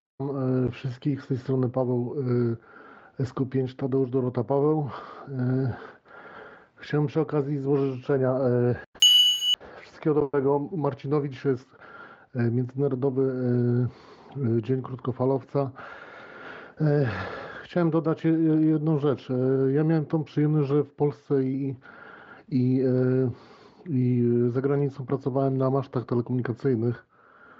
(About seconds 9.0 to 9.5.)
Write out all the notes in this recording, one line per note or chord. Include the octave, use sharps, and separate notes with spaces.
F#7